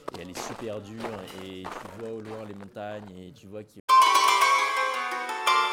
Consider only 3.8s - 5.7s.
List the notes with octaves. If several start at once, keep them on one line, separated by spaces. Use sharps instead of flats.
A3 C6 D6
B5 C#6
G4
B5 C#6
A3 C6 D6
C4 B5 C#6
G#4
C4
B3
F#4
A4
A#3 C6 D6